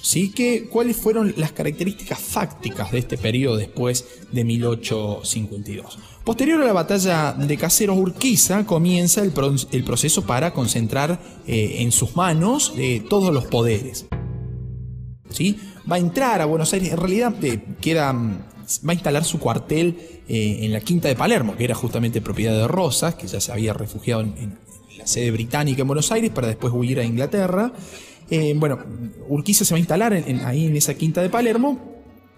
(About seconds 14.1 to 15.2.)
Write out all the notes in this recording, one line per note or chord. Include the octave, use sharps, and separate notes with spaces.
B1 G2 E3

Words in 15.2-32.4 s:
¿sí? Va a entrar a Buenos Aires, en realidad eh, queda, va a instalar su cuartel en la Quinta de Palermo, que era justamente propiedad de Rosas, que ya se había refugiado en, la sede británica en Buenos Aires para después huir a Inglaterra. Bueno, Urquiza se va a instalar ahí en esa quinta de Palermo,